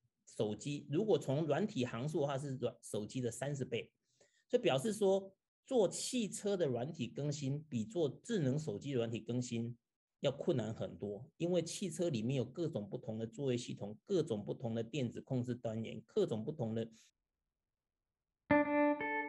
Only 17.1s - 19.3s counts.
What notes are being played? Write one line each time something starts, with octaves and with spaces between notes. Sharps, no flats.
D4
D4
A4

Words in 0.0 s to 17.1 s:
手机如果从软体行数的话，是软手机的三十倍，所以表示说做汽车的软体更新比做智能手机软体更新要困难很多，因为汽车里面有各种不同的作业系统，各种不同的电子控制单元，各种不同的